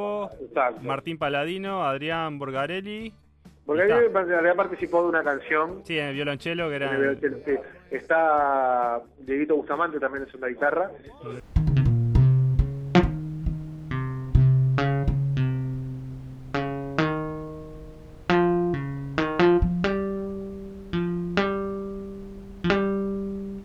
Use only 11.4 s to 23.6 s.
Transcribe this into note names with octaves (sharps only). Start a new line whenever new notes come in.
D#3
C#3
C3
A#2
C3
C#3
F3
D#3
D#3
C3
C3
C#3
C#3
C3
C#3
D#3
F3
C#3
D#3
F3
F3
G3
F3
G3
F3
G3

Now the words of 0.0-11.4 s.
exacto. Martín Paladino, Adrián Borgarelli. Ahí en realidad participó de una canción, Sí, en el violonchelo que era... está Dieguito Bustamante también es una guitarra,